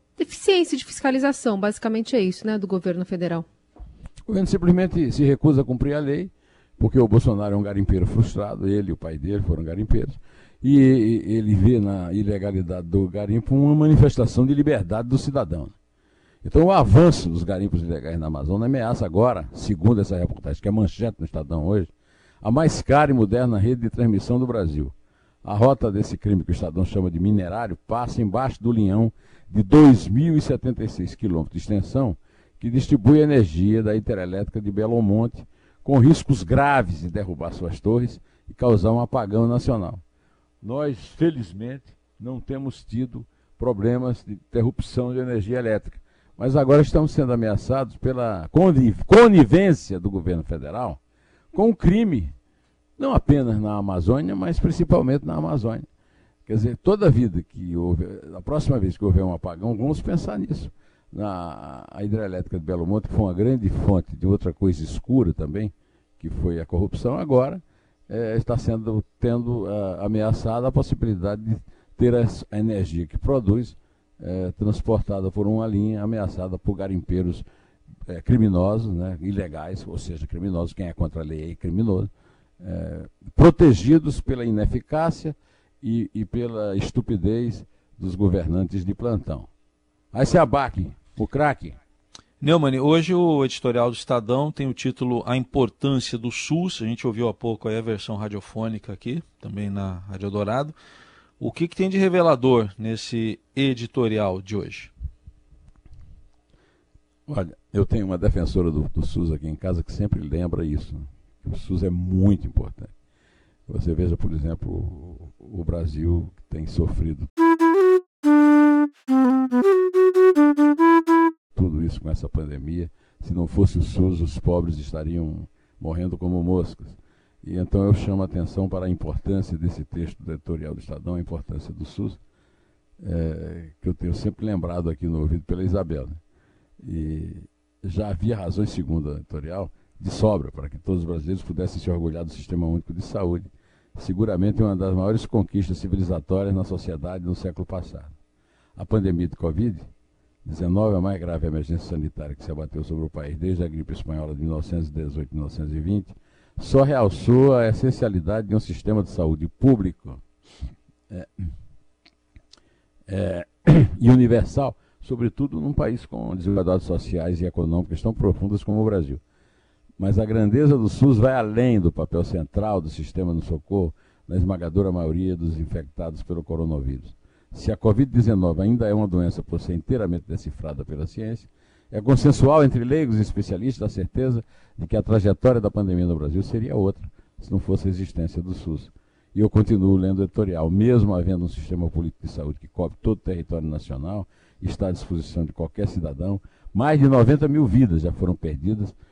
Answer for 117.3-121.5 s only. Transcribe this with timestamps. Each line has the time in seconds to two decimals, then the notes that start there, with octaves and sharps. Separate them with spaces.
117.38 E4
117.60 E4
117.74 G4
117.81 F#4
118.24 D4
119.08 C4
119.25 B3
119.30 C4
119.51 B3
119.63 G4
119.72 F#4
119.93 F#4
120.15 F#4
120.36 D4
120.57 D4
120.78 E4
121.07 E4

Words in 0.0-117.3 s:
deficiência de fiscalização? Basicamente é isso, né, do governo federal. O governo simplesmente se recusa a cumprir a lei, porque o Bolsonaro é um garimpeiro frustrado, ele e o pai dele foram garimpeiros e ele vê na ilegalidade do garimpo uma manifestação de liberdade do cidadão. Então o avanço dos garimpos ilegais na Amazônia ameaça agora, segundo essa reportagem, que é manchete no Estadão hoje, a mais cara e moderna rede de transmissão do Brasil. A rota desse crime que o Estadão chama de minerário passa embaixo do linhão de 2.076 quilômetros de extensão que distribui energia da hidrelétrica de Belo Monte com riscos graves de derrubar suas torres e causar um apagão nacional. Nós, felizmente, não temos tido problemas de interrupção de energia elétrica. Mas agora estamos sendo ameaçados pela conivência do governo federal com o crime, não apenas na Amazônia, mas principalmente na Amazônia. Quer dizer, toda vida que houver, a próxima vez que houver um apagão, vamos pensar nisso. Na a hidrelétrica de Belo Monte, que foi uma grande fonte de outra coisa escura também, que foi a corrupção, agora é, está sendo tendo uh, ameaçada a possibilidade de ter a energia que produz é, transportada por uma linha ameaçada por garimpeiros é, criminosos, né, ilegais, ou seja, criminosos, quem é contra a lei é criminoso, é, protegidos pela ineficácia e, e, pela estupidez dos governantes de plantão. Aí se abaque, o craque. Neumann, hoje o editorial do Estadão tem o título A Importância do SUS. A gente ouviu há pouco a versão radiofônica aqui, também na Rádio Dourado. O que, que tem de revelador nesse editorial de hoje? Olha, eu tenho uma defensora do, do SUS aqui em casa que sempre lembra isso. Né? O SUS é muito importante. Você veja, por exemplo, o, o Brasil tem sofrido